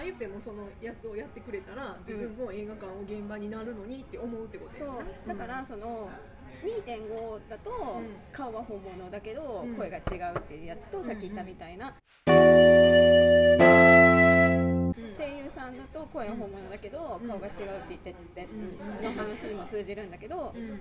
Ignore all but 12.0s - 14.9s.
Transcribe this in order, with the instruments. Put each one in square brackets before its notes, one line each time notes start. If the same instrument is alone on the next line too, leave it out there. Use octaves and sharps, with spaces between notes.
[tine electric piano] E2 F#4 [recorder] D5
[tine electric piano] F2 F3 C4 [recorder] E5